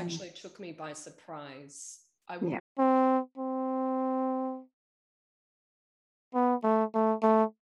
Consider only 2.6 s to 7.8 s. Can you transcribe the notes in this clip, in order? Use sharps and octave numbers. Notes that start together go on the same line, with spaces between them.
C4
C4
B3
A3
A3
A3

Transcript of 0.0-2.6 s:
actually took me by surprise. I yeah.